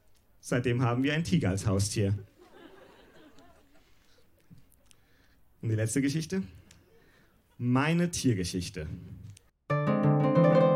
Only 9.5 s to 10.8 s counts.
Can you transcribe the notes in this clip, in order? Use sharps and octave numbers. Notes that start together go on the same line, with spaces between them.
D3 D5
G#3 C4
D3
G#3 C4
E3 C5
D5
G#3 B3 C5
C5